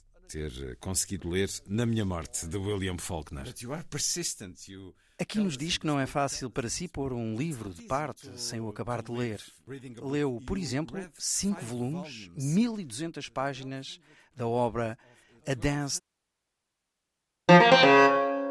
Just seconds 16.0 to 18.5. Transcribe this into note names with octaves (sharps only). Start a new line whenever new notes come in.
F3
A#3
C4
C#3